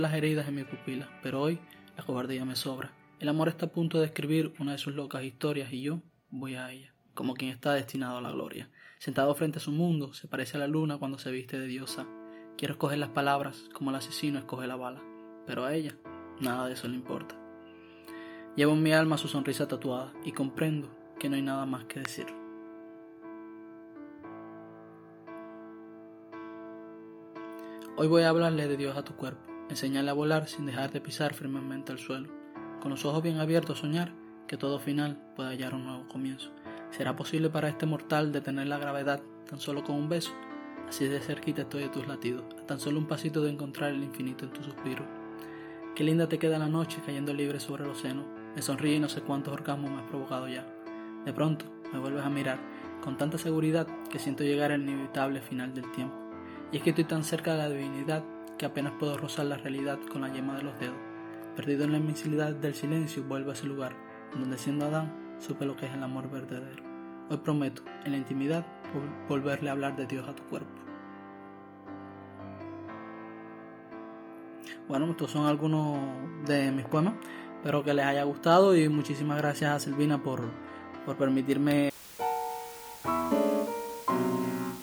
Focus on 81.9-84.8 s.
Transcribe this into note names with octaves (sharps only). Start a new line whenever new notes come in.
A#4 F#5 A5 A#5
E2 E4 B5 C#6 E6
G#3 A3 C#4 D4
A#4
B1 C3 F#3 C6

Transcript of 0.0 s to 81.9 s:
las heridas en mi pupila, pero hoy la cobardía me sobra. El amor está a punto de escribir una de sus locas historias y yo voy a ella, como quien está destinado a la gloria. Sentado frente a su mundo, se parece a la luna cuando se viste de diosa Quiero escoger las palabras como el asesino escoge la bala, pero a ella nada de eso le importa. Llevo en mi alma su sonrisa tatuada y comprendo que no hay nada más que decir. Hoy voy a hablarle de Dios a tu cuerpo, enseñarle a volar sin dejar de pisar firmemente el suelo, con los ojos bien abiertos soñar que todo final puede hallar un nuevo comienzo. ¿Será posible para este mortal detener la gravedad tan solo con un beso? Así de cerquita estoy de tus latidos, a tan solo un pasito de encontrar el infinito en tu suspiro. Qué linda te queda la noche cayendo libre sobre el océano. Me sonríe y no sé cuántos orgasmos me has provocado ya. De pronto, me vuelves a mirar con tanta seguridad que siento llegar al inevitable final del tiempo. Y es que estoy tan cerca de la divinidad que apenas puedo rozar la realidad con la yema de los dedos. Perdido en la inmensidad del silencio, vuelvo a ese lugar, donde siendo Adán supe lo que es el amor verdadero. Hoy prometo, en la intimidad, volverle a hablar de Dios a tu cuerpo. Bueno, estos son algunos de mis poemas. Espero que les haya gustado y muchísimas gracias a Silvina por, por permitirme